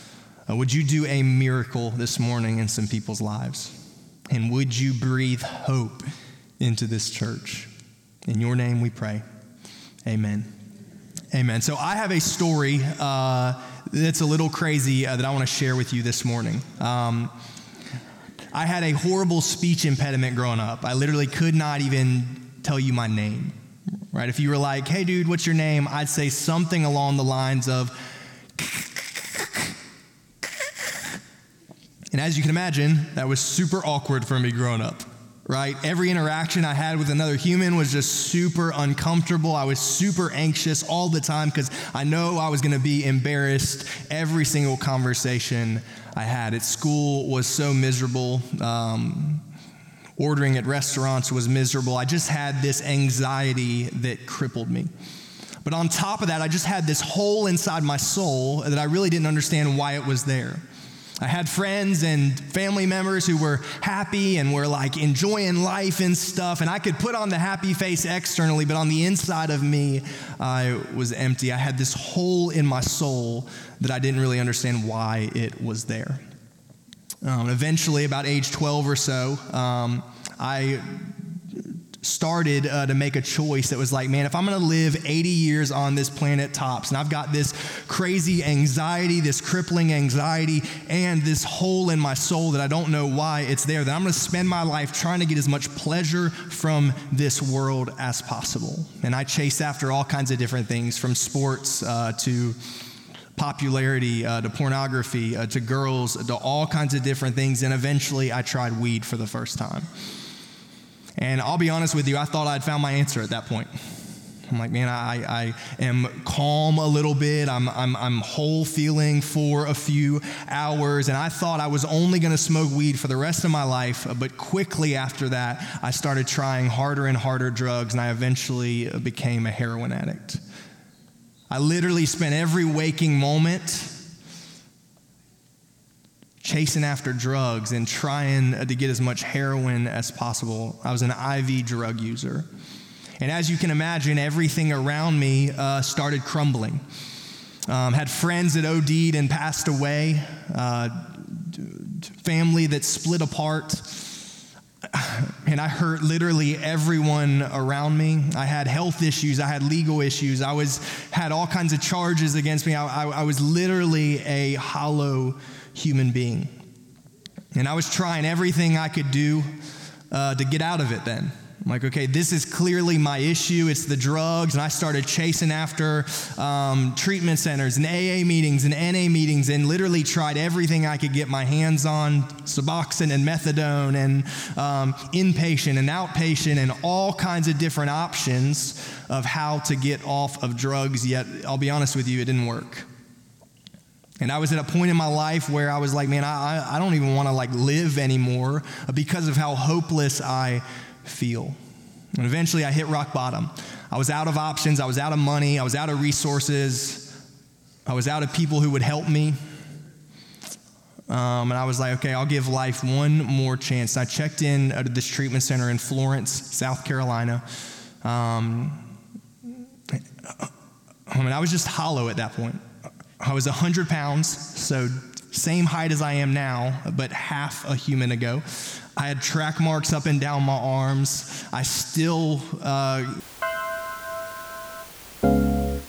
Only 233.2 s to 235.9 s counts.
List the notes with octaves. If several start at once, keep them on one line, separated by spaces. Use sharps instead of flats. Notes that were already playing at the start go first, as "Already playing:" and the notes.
E5 C6 E6 F#6 G6
C#2 G#3 B3 C#4 F5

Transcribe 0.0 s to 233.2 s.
Uh, would you do a miracle this morning in some people's lives? And would you breathe hope into this church. In your name we pray. Amen. Amen. So I have a story uh, that's a little crazy uh, that I want to share with you this morning. Um, I had a horrible speech impediment growing up. I literally could not even tell you my name. Right? If you were like, hey, dude, what's your name? I'd say something along the lines of, and as you can imagine, that was super awkward for me growing up right? Every interaction I had with another human was just super uncomfortable. I was super anxious all the time because I know I was going to be embarrassed every single conversation I had. At school was so miserable. Um, ordering at restaurants was miserable. I just had this anxiety that crippled me. But on top of that, I just had this hole inside my soul that I really didn't understand why it was there. I had friends and family members who were happy and were like enjoying life and stuff. And I could put on the happy face externally, but on the inside of me, I was empty. I had this hole in my soul that I didn't really understand why it was there. Um, eventually, about age 12 or so, um, I started uh, to make a choice that was like, man, if I'm going to live 80 years on this planet tops, and I've got this crazy anxiety, this crippling anxiety, and this hole in my soul that I don't know why it's there, that I'm going to spend my life trying to get as much pleasure from this world as possible. And I chase after all kinds of different things from sports uh, to popularity uh, to pornography uh, to girls to all kinds of different things. And eventually I tried weed for the first time. And I'll be honest with you, I thought I'd found my answer at that point. I'm like, man, I, I am calm a little bit. I'm, I'm, I'm whole feeling for a few hours. And I thought I was only going to smoke weed for the rest of my life. But quickly after that, I started trying harder and harder drugs, and I eventually became a heroin addict. I literally spent every waking moment chasing after drugs and trying to get as much heroin as possible. I was an IV drug user. And as you can imagine, everything around me uh, started crumbling. Um, had friends that OD'd and passed away, uh, family that split apart. And I hurt literally everyone around me. I had health issues. I had legal issues. I was had all kinds of charges against me. I, I, I was literally a hollow human being. And I was trying everything I could do uh, to get out of it then. I'm like, okay, this is clearly my issue. It's the drugs. And I started chasing after um, treatment centers and AA meetings and NA meetings and literally tried everything I could get my hands on Suboxone and methadone and um, inpatient and outpatient and all kinds of different options of how to get off of drugs. Yet, I'll be honest with you, it didn't work. And I was at a point in my life where I was like, man, I, I don't even want to like live anymore because of how hopeless I feel. And eventually I hit rock bottom. I was out of options, I was out of money, I was out of resources, I was out of people who would help me. Um, and I was like, okay, I'll give life one more chance. I checked in at this treatment center in Florence, South Carolina. Um, I mean, I was just hollow at that point. I was 100 pounds, so same height as I am now, but half a human ago. I had track marks up and down my arms. I still uh,